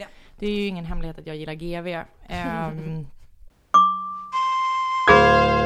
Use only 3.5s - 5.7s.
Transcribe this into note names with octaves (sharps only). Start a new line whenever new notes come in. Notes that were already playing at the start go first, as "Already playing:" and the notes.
D6
C6
D1 G#4 C5 F5 B5 D#6 G#6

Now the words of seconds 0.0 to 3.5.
Ja. Det är ju ingen hemlighet att jag gillar GV. Ehm,